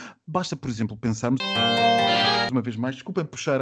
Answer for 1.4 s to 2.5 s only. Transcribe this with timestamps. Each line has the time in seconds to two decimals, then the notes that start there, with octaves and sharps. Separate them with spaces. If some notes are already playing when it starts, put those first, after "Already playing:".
Already playing: G3 C5
1.55 A#2
1.77 A#3
1.98 G3
2.08 F4
2.16 G4
2.20 A#2
2.25 G#4
2.34 A#4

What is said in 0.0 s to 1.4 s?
Basta, por exemplo, pensarmos